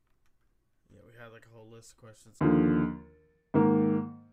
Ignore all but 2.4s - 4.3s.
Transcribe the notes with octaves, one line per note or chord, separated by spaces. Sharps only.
D#2 D3 F3
G#2 D#3 A#3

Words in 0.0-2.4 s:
yeah, we had like a whole list of questions.